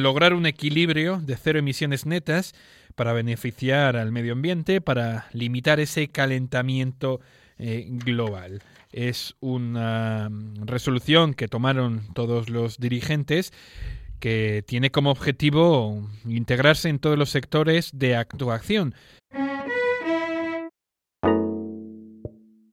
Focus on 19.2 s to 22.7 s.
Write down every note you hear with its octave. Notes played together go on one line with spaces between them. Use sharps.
C#4
B4
E4
F#2 A3 B3 E4 A4 A#5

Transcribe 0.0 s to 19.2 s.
Lograr un equilibrio de cero emisiones netas para beneficiar al medio ambiente, para limitar ese calentamiento eh, global. Es una resolución que tomaron todos los dirigentes que tiene como objetivo integrarse en todos los sectores de actuación